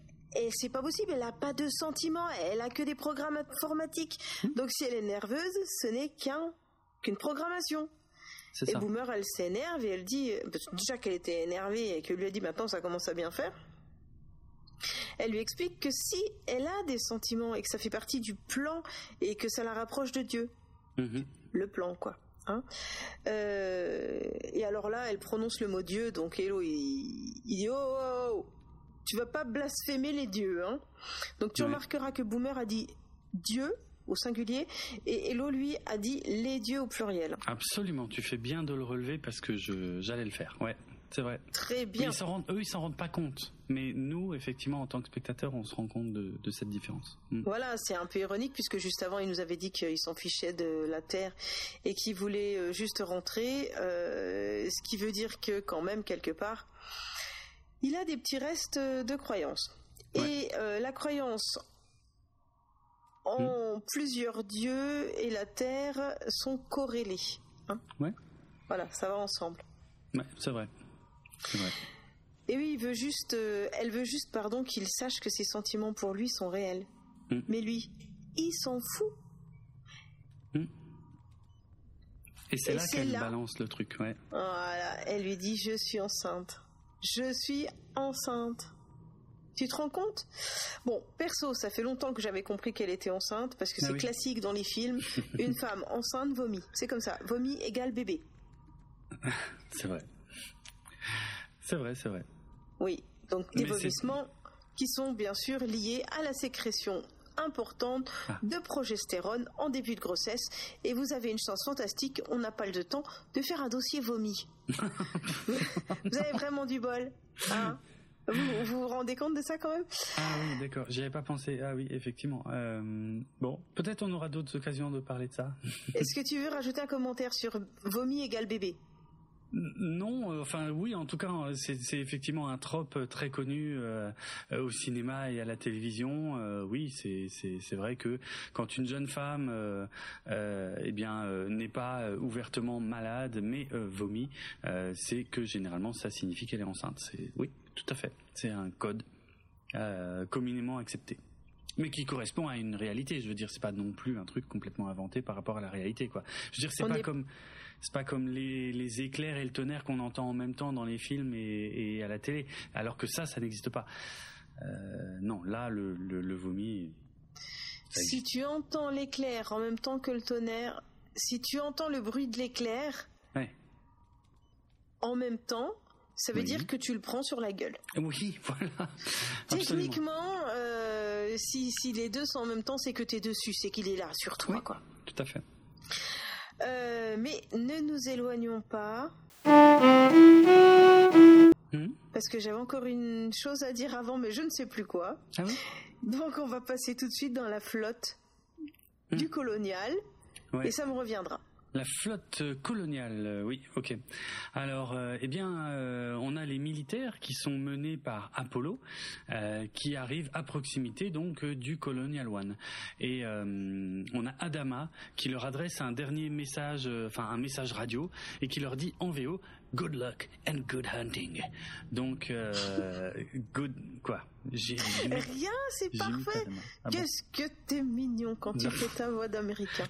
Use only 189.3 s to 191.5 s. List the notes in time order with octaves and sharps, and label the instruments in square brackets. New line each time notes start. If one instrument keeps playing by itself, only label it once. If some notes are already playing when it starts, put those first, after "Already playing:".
[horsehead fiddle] D4
C4
E4
F#4
E4